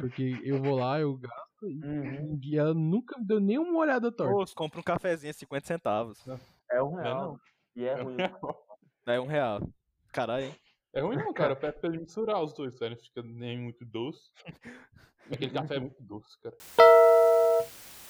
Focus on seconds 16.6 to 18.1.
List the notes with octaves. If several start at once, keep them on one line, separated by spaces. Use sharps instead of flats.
A#4 E5